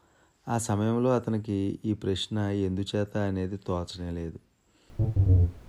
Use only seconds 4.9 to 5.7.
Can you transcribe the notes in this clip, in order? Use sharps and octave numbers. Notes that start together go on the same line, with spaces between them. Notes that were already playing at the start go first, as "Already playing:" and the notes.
A2
G2
F#2
F2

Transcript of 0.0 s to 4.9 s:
ఆ సమయంలో అతనికి ఈ ప్రశ్న ఎందుచేత అనేది తోచనే లేదు.